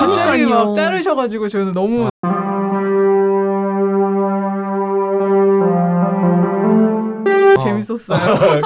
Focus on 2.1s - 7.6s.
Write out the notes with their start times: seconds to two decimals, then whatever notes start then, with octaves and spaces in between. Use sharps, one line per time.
2.23 F3
2.30 G3
2.72 G3
5.20 G3
5.61 F3
6.02 G3
6.23 F3
6.43 G3
6.64 A3
7.26 G4